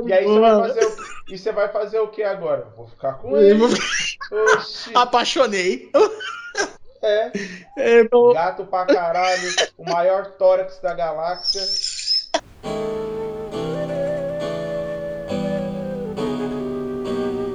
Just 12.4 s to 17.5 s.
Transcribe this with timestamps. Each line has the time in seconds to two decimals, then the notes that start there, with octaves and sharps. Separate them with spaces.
12.63 D#2 D#3 G#3 C#4 E4 A4
13.47 G#4
13.52 C3 E3 A3 D4 A4
13.63 A#4
13.74 D5
13.88 D5
13.96 C#5
14.08 D5
14.18 C#5
14.30 D5
14.40 C#3 E3 A3 D4
15.28 G2 E3 G3 B3 C#5
15.39 C#5
15.43 D5
15.58 C#5
15.73 C#5
15.83 C5
15.95 B4
16.05 A4
16.16 D2 C#3 F#3 B3 D#4 A4
16.27 G#4
16.39 G#4
16.50 G#4
16.60 G4
17.05 B2 F#3 A#3 D#4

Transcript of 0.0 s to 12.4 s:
E aí você vai fazer o E você vai fazer o que agora? Vou ficar com ele. Apaixonei. É. é então... Gato pra caralho. O maior tórax da galáxia.